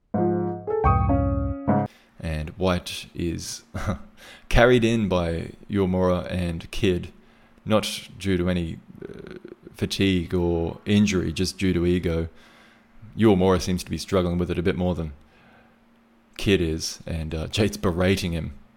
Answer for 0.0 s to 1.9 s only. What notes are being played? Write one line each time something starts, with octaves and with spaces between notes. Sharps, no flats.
G#2 F3
G#4 A4
C2 F2 G#2 G5 C#6 D#6
C#4 F5
G#2 C#3 C#4